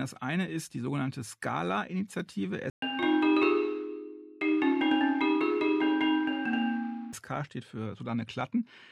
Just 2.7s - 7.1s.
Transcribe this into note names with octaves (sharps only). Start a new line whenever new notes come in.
C4
F4
C4 D#4
D#4 G4
G4
F4 G#4
D#4 G4
C#4 F4
C4 D#4
C4
C#4
D#4 G4
F4 G#4
D#4 G4
C4 D#4
C4 D#4
C4
A#3
C4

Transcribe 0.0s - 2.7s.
Das eine ist die sogenannte Scala-Initiative.